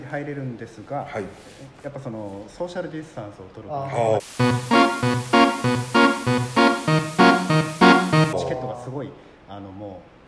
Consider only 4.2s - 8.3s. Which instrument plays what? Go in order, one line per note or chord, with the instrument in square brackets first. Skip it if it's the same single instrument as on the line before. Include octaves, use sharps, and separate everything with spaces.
[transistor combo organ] B2
A#3 C#4 F4
B2
A#3 C#4 F4
B2
A#3 C#4 F4
B2
A#3 C#4 F4
D#3
F#3 A#3 C#4 F4
D#3
F#3 A#3 C#4 F4
D#3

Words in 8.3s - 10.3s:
とチケットがすごいあのも